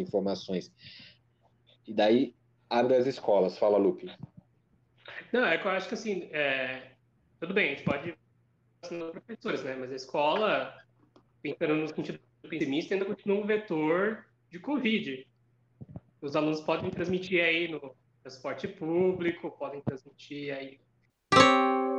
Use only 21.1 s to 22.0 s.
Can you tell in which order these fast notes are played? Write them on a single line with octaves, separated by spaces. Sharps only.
G4 C4 C#5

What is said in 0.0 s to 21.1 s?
informações. E daí, abre as escolas. Fala, Lupe. Não, é que eu acho que assim, é, tudo bem, a gente pode professores, né? Mas a escola, pensando no sentido pessimista, ainda continua um vetor de Covid. Os alunos podem transmitir aí no transporte público, podem transmitir aí